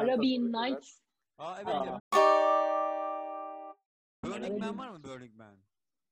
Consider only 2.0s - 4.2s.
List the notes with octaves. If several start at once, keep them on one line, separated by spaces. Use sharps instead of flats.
D#4 G4 D5 C#6